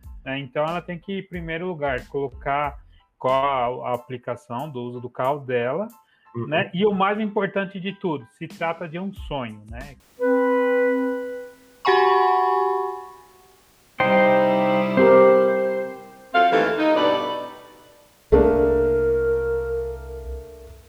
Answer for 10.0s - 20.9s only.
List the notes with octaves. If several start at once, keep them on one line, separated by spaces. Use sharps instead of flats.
C4 B4
F#4 G4 F#5 G#5 B5 C#6
C3 G3 D#4 E4 C5 G5
C4 G4 A#4 C5
F#3 C4 F4 A4 F5
D#2 E3 A3 D#4 G4 A4
D#4
G2 B2 A4 B4 D5
C2 A3 A#3 D4 A#4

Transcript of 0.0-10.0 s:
Né? Então ela tem que, em primeiro lugar, colocar qual a, aplicação do uso do carro dela, uhum. né? E o mais importante de tudo, se trata de um sonho, né?